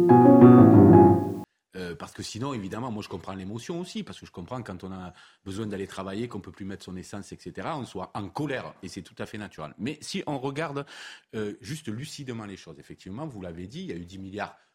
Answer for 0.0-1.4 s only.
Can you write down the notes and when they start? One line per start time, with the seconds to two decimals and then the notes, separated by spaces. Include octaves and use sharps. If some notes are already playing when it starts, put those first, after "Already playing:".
Already playing: F3
0.09 B2 G#5
0.25 C#4
0.41 B2
0.58 A1
0.74 G2
0.89 F3 G#5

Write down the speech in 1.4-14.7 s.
Euh, parce que sinon, évidemment, moi je comprends l'émotion aussi, parce que je comprends quand on a besoin d'aller travailler, qu'on peut plus mettre son essence, etc., on soit en colère, et c'est tout à fait naturel. Mais si on regarde juste lucidement les choses, effectivement, vous l'avez dit, il y a eu 10 milliards